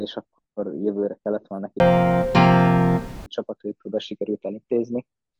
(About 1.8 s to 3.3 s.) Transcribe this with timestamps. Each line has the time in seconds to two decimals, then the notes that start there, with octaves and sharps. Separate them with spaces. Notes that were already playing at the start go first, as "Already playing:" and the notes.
Already playing: C3 F3 A#3 C5
2.35 C3 F3 A#3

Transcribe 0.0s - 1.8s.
és akkor jövőre kellett volna neki